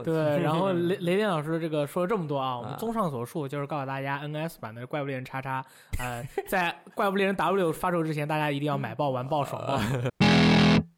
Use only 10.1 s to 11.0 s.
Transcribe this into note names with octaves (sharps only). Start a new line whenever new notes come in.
E2 G#3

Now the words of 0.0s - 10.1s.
对，然后雷雷电老师这个说了这么多啊，我们啊综上所述就是告诉大家，NS 版的怪物猎人叉叉，呃， 在怪物猎人 W 发售之前，大家一定要买爆玩爆爽爆。